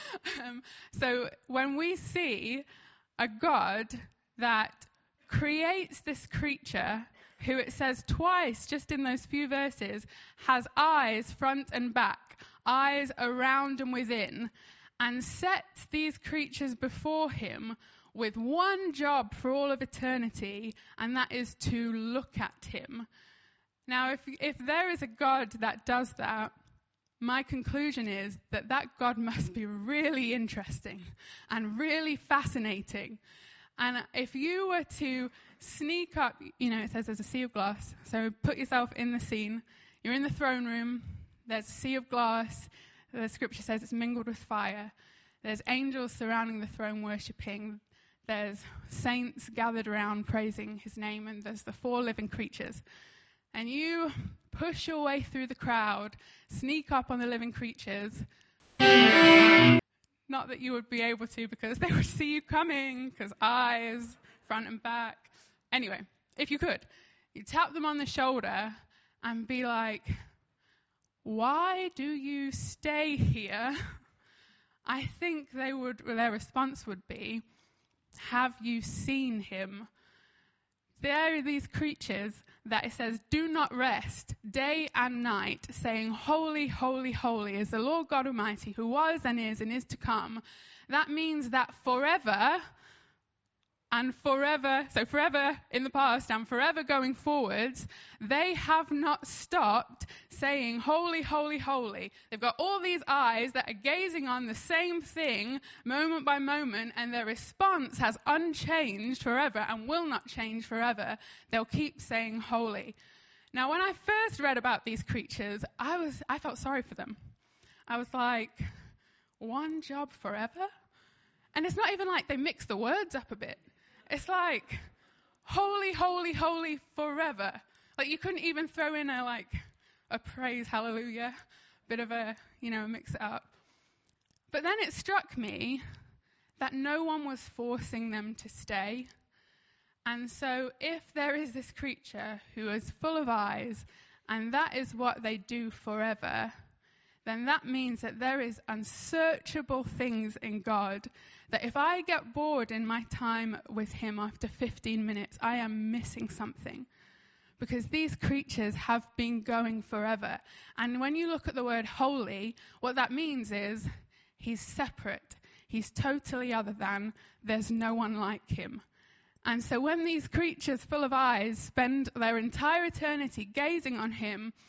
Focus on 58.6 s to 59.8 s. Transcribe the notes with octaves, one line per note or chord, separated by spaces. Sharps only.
C4 G4
B3
A3
G3 E4
G3
A3
G3
B2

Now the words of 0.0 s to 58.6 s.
um, so when we see a God that creates this creature who it says twice just in those few verses has eyes front and back eyes around and within, and sets these creatures before him with one job for all of eternity, and that is to look at him. Now, if, if there is a God that does that, my conclusion is that that God must be really interesting and really fascinating. And if you were to sneak up, you know, it says there's a sea of glass, so put yourself in the scene. You're in the throne room, there's a sea of glass. The scripture says it's mingled with fire. There's angels surrounding the throne worshipping. There's saints gathered around praising his name. And there's the four living creatures. And you push your way through the crowd, sneak up on the living creatures.